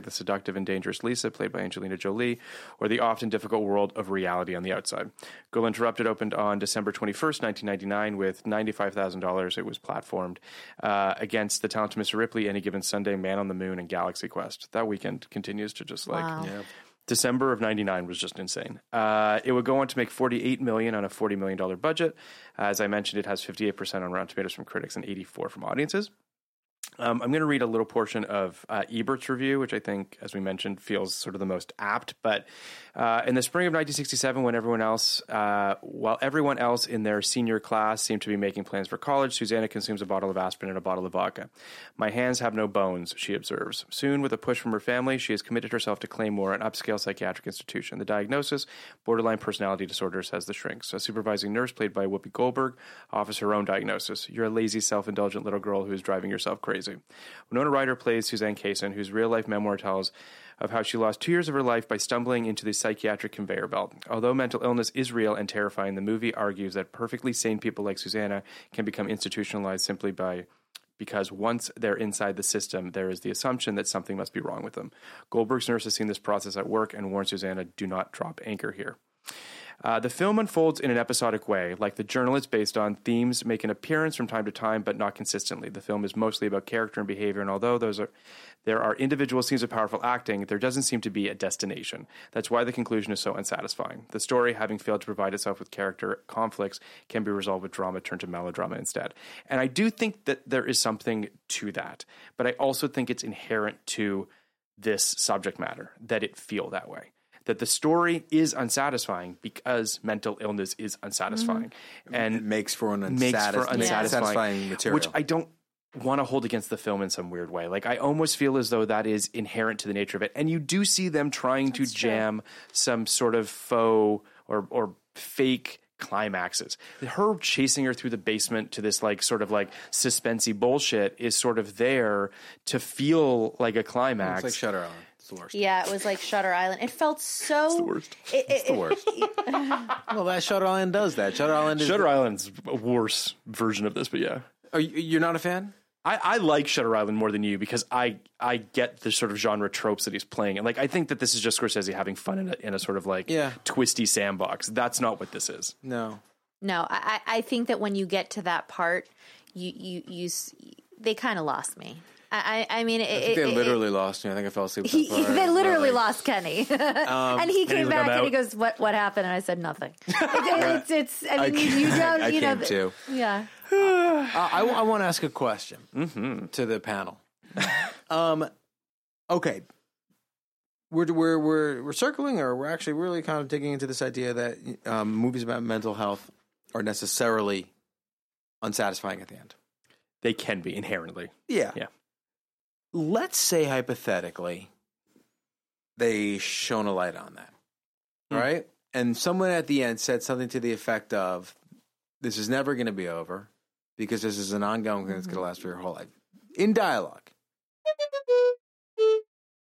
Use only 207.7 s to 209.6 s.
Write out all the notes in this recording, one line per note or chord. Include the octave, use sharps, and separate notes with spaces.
D#5
D5
C#5
B4
A4